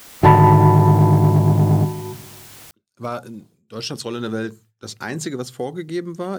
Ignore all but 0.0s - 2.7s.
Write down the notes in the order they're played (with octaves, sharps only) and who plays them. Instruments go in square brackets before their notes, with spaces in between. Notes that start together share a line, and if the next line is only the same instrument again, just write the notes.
[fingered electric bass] G#2 D3 D#3 [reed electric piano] F#4 A5 B5